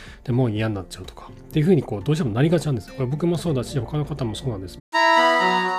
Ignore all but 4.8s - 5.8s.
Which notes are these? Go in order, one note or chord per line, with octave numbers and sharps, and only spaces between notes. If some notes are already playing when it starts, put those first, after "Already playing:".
E4 A#5
B3 B5
F#3 A#5
F#4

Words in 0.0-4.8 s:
でもう嫌になっちゃうとかっていうふうにこうどうしてもなりがちなんですよ。これ僕もそうだし他の方もそうなんです。